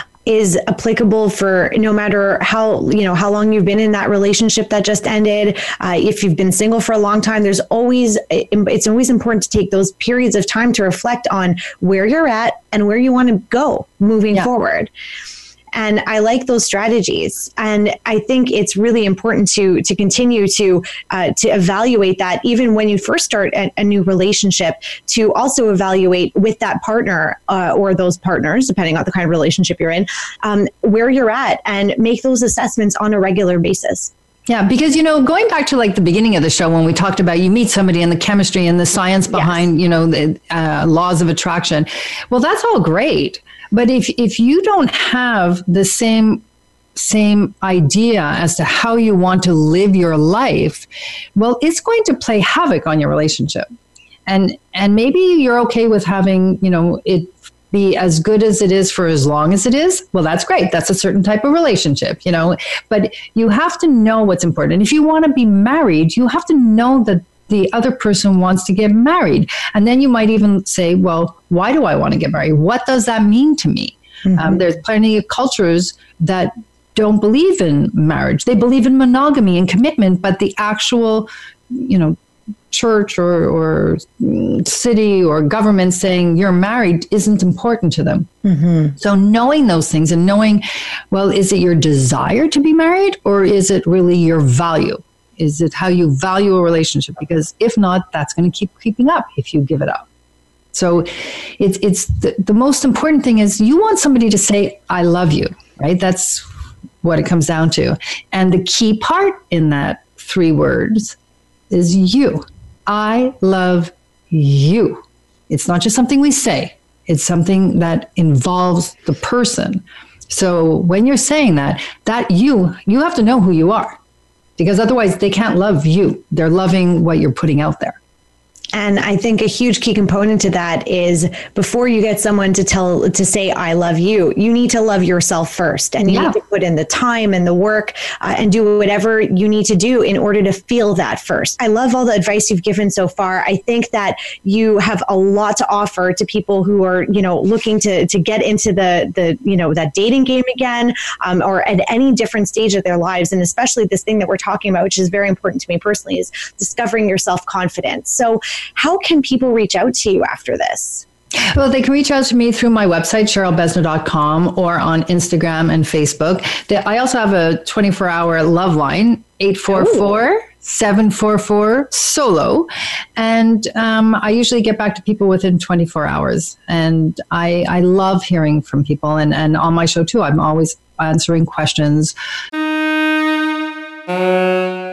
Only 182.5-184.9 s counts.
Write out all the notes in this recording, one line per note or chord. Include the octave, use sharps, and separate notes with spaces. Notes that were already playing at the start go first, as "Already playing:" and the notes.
D#4
F#3